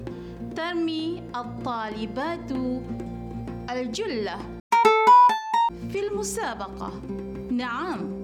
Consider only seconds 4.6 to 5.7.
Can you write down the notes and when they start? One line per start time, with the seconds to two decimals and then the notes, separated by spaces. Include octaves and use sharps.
4.72 A#4
4.85 A4
5.07 B4
5.29 A5
5.54 A#5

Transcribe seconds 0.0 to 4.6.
ترمي الطالبات الجلة